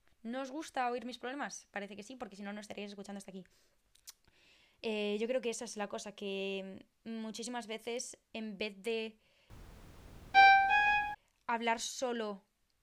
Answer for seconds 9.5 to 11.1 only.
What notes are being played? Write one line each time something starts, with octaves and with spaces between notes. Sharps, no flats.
G5
G#5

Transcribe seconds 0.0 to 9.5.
¿No os gusta oír mis problemas? Parece que sí, porque si no, no estaríais escuchando hasta aquí. Eh, yo creo que esa es la cosa, que muchísimas veces, en vez de